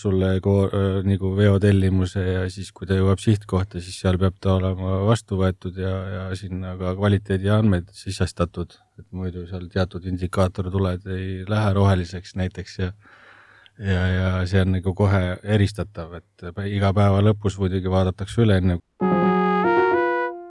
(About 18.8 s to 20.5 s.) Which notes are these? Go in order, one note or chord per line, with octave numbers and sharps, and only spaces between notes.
F#3 G#4
F3
F#3
F4 A#4
F#4
F4 B4